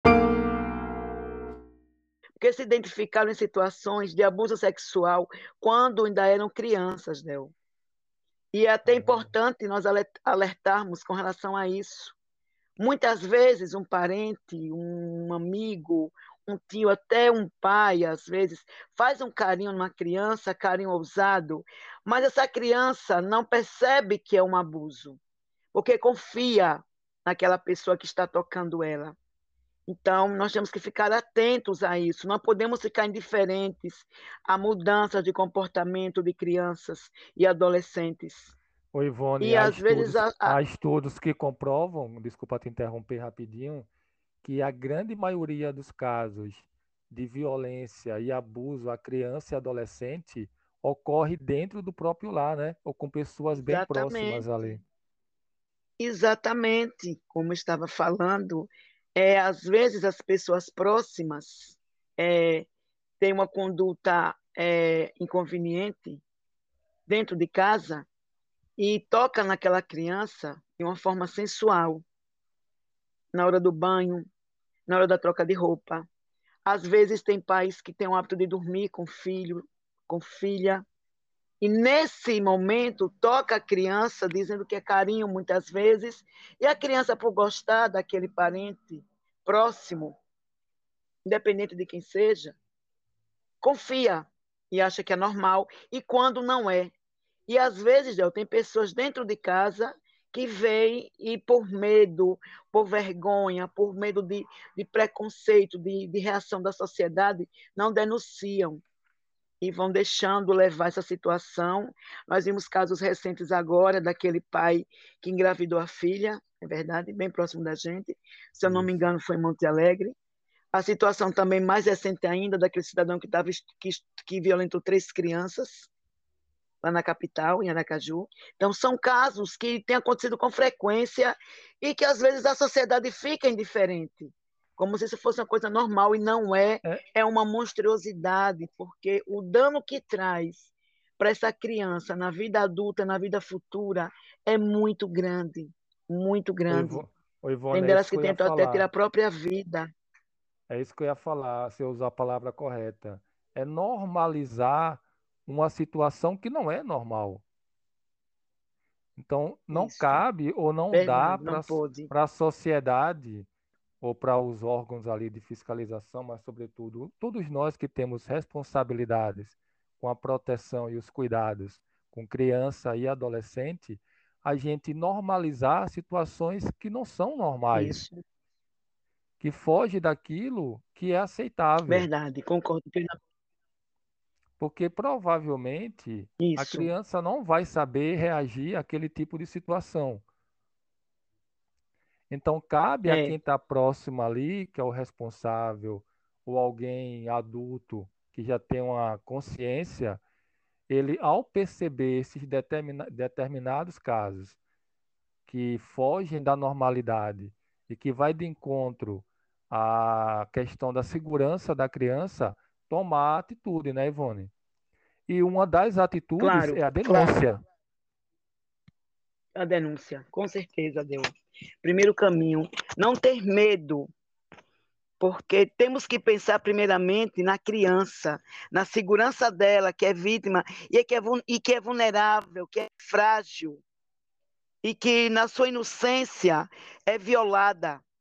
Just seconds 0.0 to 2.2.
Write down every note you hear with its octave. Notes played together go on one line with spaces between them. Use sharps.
B1 A#3 F5 D6 D7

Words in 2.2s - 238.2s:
porque se identificaram em situações de abuso sexual quando ainda eram crianças, Del. E é até uhum. importante nós alertarmos com relação a isso. Muitas vezes um parente, um amigo, um tio, até um pai, às vezes, faz um carinho numa criança, carinho ousado, mas essa criança não percebe que é um abuso, porque confia naquela pessoa que está tocando ela. Então, nós temos que ficar atentos a isso. Não podemos ficar indiferentes a mudanças de comportamento de crianças e adolescentes. O Ivone, e há, às estudos, vezes a, a... há estudos que comprovam, desculpa te interromper rapidinho, que a grande maioria dos casos de violência e abuso a criança e adolescente ocorre dentro do próprio lar, né? Ou com pessoas bem Exatamente. próximas ali. Exatamente, como estava falando, é, às vezes as pessoas próximas é, têm uma conduta é, inconveniente dentro de casa e toca naquela criança de uma forma sensual, na hora do banho, na hora da troca de roupa. Às vezes tem pais que têm o hábito de dormir com filho, com filha, e nesse momento toca a criança, dizendo que é carinho muitas vezes, e a criança, por gostar daquele parente próximo, independente de quem seja, confia e acha que é normal, e quando não é. E às vezes, Del, tem pessoas dentro de casa que vêm e por medo, por vergonha, por medo de, de preconceito, de, de reação da sociedade, não denunciam e vão deixando levar essa situação. Nós vimos casos recentes agora daquele pai que engravidou a filha, é verdade, bem próximo da gente, se eu não me engano foi em Monte Alegre. A situação também mais recente ainda daquele cidadão que, tava, que, que violentou três crianças lá na capital, em Aracaju. Então, são casos que têm acontecido com frequência e que às vezes a sociedade fica indiferente como se isso fosse uma coisa normal e não é, é, é uma monstruosidade, porque o dano que traz para essa criança na vida adulta, na vida futura, é muito grande, muito grande. Oi, Ivone, Tem é delas que, que tentam até ter a própria vida. É isso que eu ia falar, se eu usar a palavra correta. É normalizar uma situação que não é normal. Então, não isso. cabe ou não Verdade, dá para a sociedade ou para os órgãos ali de fiscalização, mas sobretudo todos nós que temos responsabilidades com a proteção e os cuidados com criança e adolescente, a gente normalizar situações que não são normais. Isso. Que foge daquilo que é aceitável. Verdade, concordo plenamente. Porque provavelmente Isso. a criança não vai saber reagir àquele tipo de situação. Então, cabe a é. quem está próximo ali, que é o responsável, ou alguém adulto que já tem uma consciência, ele, ao perceber esses determina, determinados casos que fogem da normalidade e que vai de encontro à questão da segurança da criança, tomar atitude, né, Ivone? E uma das atitudes claro, é a denúncia. A denúncia, com certeza, Deus. Primeiro caminho, não ter medo, porque temos que pensar primeiramente na criança, na segurança dela, que é vítima e que é, e que é vulnerável, que é frágil, e que na sua inocência é violada.